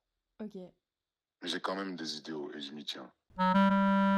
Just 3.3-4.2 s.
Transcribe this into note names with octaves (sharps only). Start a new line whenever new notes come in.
F#3
G3
G3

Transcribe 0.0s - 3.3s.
Ok. Mais j'ai quand même des idéaux et je m'y tiens.